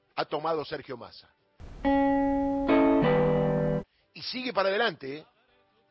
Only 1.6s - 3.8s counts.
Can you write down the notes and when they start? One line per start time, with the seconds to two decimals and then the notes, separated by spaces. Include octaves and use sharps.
1.85 C#4
2.69 C#4 E4 A4 D#5
3.02 D#3 G3 B3 B4 C#5 D5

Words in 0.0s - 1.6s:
ha tomado Sergio Massa.